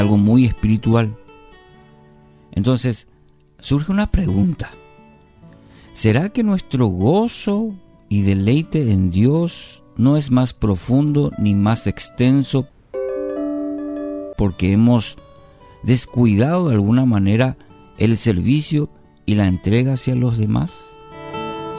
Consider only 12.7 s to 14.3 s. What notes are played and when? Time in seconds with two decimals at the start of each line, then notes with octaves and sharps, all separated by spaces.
12.94 G4 C5
13.09 D5
13.16 D4
13.30 D5
13.36 D4 E5
13.58 G4
13.78 D4 D5
13.88 E5
13.96 G4 D5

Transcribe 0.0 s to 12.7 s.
algo muy espiritual. Entonces, surge una pregunta. ¿Será que nuestro gozo y deleite en Dios no es más profundo ni más extenso